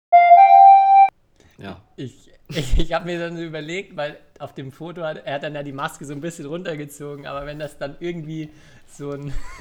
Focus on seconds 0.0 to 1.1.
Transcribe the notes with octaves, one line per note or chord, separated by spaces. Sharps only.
F5
G5